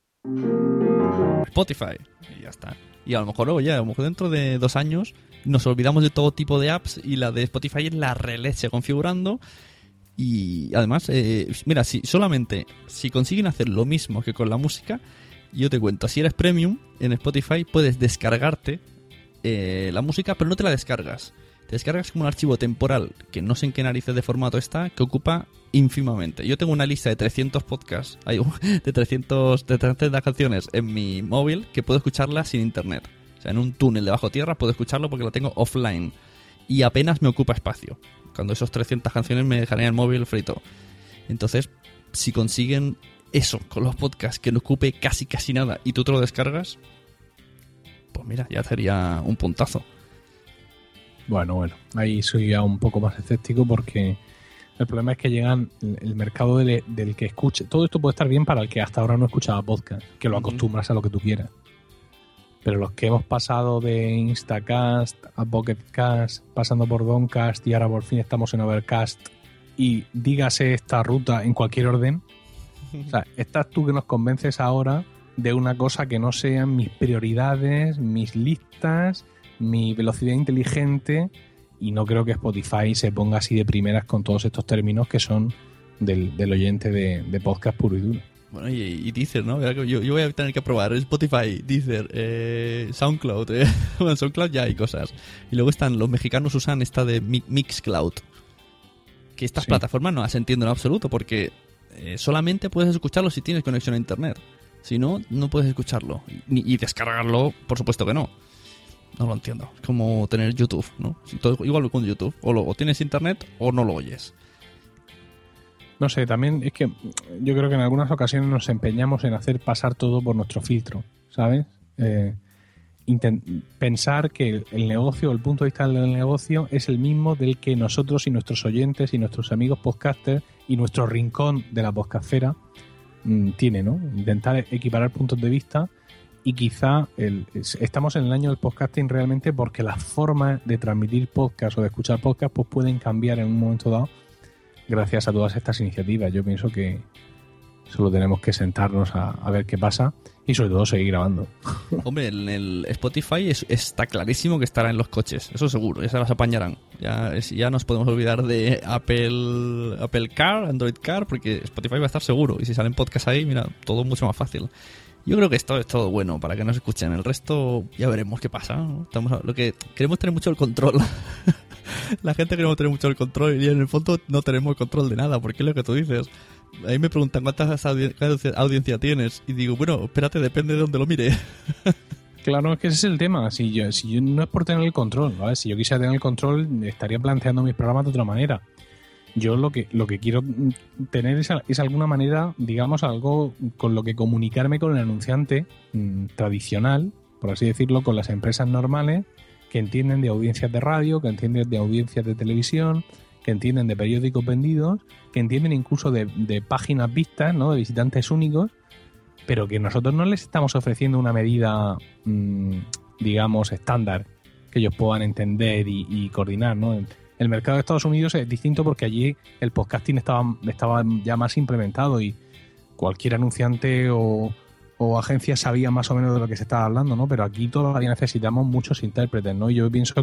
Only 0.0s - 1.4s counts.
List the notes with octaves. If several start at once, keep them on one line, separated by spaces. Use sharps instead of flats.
C3
F3 A#3
C3
F3 A#3
F#2
D#3 F#3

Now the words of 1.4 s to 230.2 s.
Spotify. Y ya está. Y a lo mejor luego ya, a lo mejor dentro de dos años nos olvidamos de todo tipo de apps y la de Spotify es la releche configurando. Y además, eh, mira, si solamente si consiguen hacer lo mismo que con la música, yo te cuento, si eres premium en Spotify puedes descargarte eh, la música, pero no te la descargas. Te descargas como un archivo temporal que no sé en qué narices de formato está, que ocupa ínfimamente. Yo tengo una lista de 300 podcasts, un- de 300, de 300 canciones en mi móvil que puedo escucharla sin internet. O sea, en un túnel de bajo tierra puedo escucharlo porque lo tengo offline. Y apenas me ocupa espacio. Cuando esos 300 canciones me dejarían el móvil frito. Entonces, si consiguen eso con los podcasts que no ocupe casi casi nada y tú te lo descargas, pues mira, ya sería un puntazo. Bueno, bueno, ahí soy ya un poco más escéptico porque el problema es que llegan el, mercado del, del que escuche. Todo esto puede estar bien para el que hasta ahora no escuchaba podcast, que lo acostumbras a lo que tú quieras. Pero los que hemos pasado de Instacast a Pocketcast, pasando por Doncast y ahora por fin estamos en Overcast y dígase esta ruta en cualquier orden, o sea, estás tú que nos convences ahora de una cosa que no sean mis prioridades, mis listas, mi velocidad inteligente y no creo que Spotify se ponga así de primeras con todos estos términos que son del, del oyente de, de podcast puro y duro. Bueno, y, y Deezer, ¿no? Yo, yo voy a tener que probar Spotify, Deezer, eh, SoundCloud. eh. Bueno, en SoundCloud ya hay cosas. Y luego están, los mexicanos usan esta de Mi- Mixcloud. Que estas Sí. plataformas no las entiendo en absoluto porque eh, solamente puedes escucharlo si tienes conexión a internet. Si no, no puedes escucharlo. Y descargarlo, por supuesto que no. No lo entiendo. Es como tener YouTube, ¿no? Si todo- igual con YouTube. O, o tienes internet o no lo oyes. No sé, también es que yo creo que en algunas ocasiones nos empeñamos en hacer pasar todo por nuestro filtro, ¿sabes? Eh, pensar que el, el negocio, el punto de vista del negocio es el mismo del que nosotros y nuestros oyentes y nuestros amigos podcasters y nuestro rincón de la podcastfera mm, tiene, ¿no? Intentar equiparar puntos de vista y quizá el- es- estamos en el año del podcasting realmente porque las formas de transmitir podcast o de escuchar podcast pues pueden cambiar en un momento dado gracias a todas estas iniciativas. Yo pienso que solo tenemos que sentarnos a, a ver qué pasa y sobre todo seguir grabando. Hombre, en el Spotify es- está clarísimo que estará en los coches, eso seguro, ya se las apañarán. Ya, es- ya nos podemos olvidar de Apple, Apple Car, Android Car, porque Spotify va a estar seguro. Y si salen podcasts ahí, mira, todo mucho más fácil. Yo creo que esto es todo bueno para que nos escuchen. El resto ya veremos qué pasa. ¿no? Estamos a- lo que queremos tener mucho el control. La gente queremos tener mucho el control y en el fondo no tenemos el control de nada, porque es lo que tú dices. Ahí me preguntan cuántas audi- cuánta audiencia tienes y digo, bueno, espérate, depende de dónde lo mire. Claro, es que ese es el tema. Si yo, si yo no es por tener el control, ¿vale? Si yo quisiera tener el control, estaría planteando mis programas de otra manera. Yo lo que, lo que quiero tener es, es alguna manera, digamos, algo con lo que comunicarme con el anunciante mm, tradicional, por así decirlo, con las empresas normales que entienden de audiencias de radio, que entienden de audiencias de televisión, que entienden de periódicos vendidos, que entienden incluso de, páginas vistas, ¿no? de visitantes únicos, pero que nosotros no les estamos ofreciendo una medida, mm, digamos, estándar que ellos puedan entender y, y coordinar, ¿no? El, mercado de Estados Unidos es distinto porque allí el podcasting estaba, estaba ya más implementado y cualquier anunciante o, o agencia sabía más o menos de lo que se estaba hablando, ¿no? Pero aquí todavía necesitamos muchos intérpretes, ¿no? Yo pienso